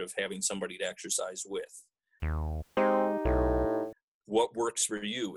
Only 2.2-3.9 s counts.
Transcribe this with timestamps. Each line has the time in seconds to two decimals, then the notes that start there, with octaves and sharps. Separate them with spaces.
2.22 D#2
2.77 G#3 C4 D#4 G4
3.25 B1 A2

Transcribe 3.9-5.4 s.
What works for you?